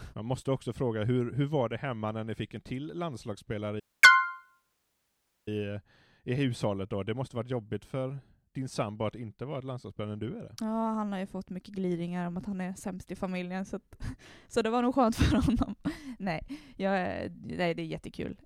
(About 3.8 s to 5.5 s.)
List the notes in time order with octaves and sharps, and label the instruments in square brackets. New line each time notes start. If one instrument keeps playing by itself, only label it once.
[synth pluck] C6 F6 F#6 C7